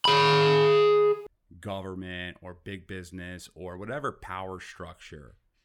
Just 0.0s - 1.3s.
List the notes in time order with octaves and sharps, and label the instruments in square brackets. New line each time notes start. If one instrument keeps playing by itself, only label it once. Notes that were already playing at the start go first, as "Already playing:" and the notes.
[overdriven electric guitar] G#4 B5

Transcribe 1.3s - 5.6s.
government or big business or whatever power structure